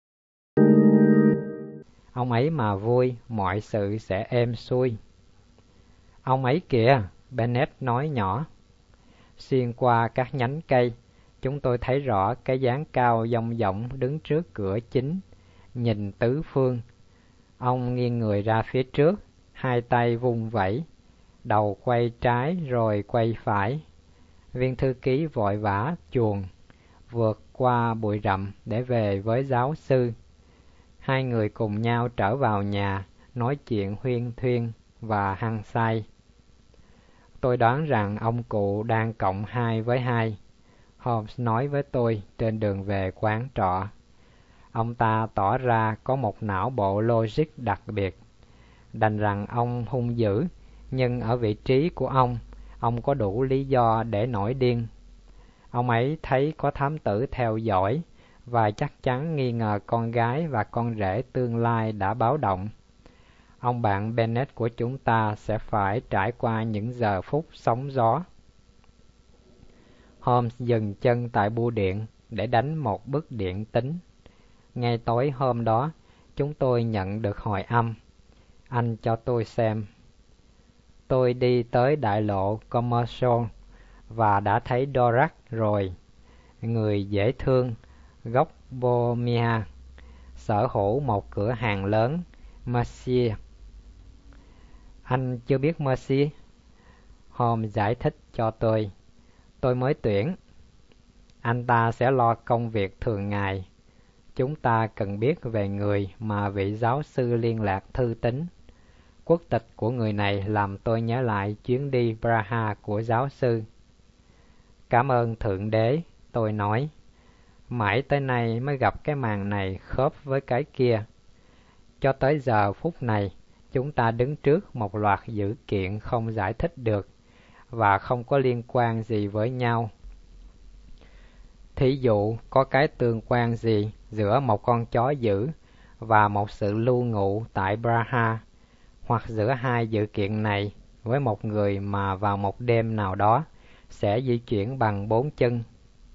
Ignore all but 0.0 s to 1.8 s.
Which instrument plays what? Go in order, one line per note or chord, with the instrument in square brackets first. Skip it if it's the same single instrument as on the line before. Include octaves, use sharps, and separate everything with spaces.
[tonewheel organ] D3 G#3 A3 D#4 G4 A#4